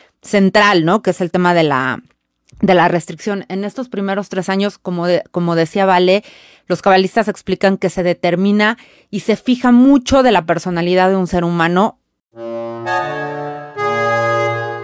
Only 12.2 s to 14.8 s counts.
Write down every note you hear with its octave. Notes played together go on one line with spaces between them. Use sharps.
A#2
C#5 D#5 F#5 G#5 A5
D3
A#2 G#4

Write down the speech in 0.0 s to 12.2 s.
central, ¿no? Que es el tema de la, de la restricción. En estos primeros tres años, como, de- como decía Vale, los cabalistas explican que se determina y se fija mucho de la personalidad de un ser humano.